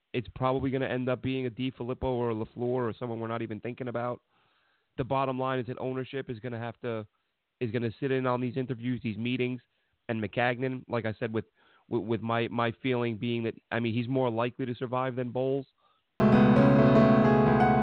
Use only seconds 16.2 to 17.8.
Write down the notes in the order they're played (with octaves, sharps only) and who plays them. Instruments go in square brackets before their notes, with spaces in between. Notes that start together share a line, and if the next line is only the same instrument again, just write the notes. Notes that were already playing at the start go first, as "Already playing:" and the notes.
Already playing: [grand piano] C#2 B2 G#3 A3
C#2 B3
C#2 C#4
B2 A3
B3
A3
C#2
C#2 G#4
C#2
F#5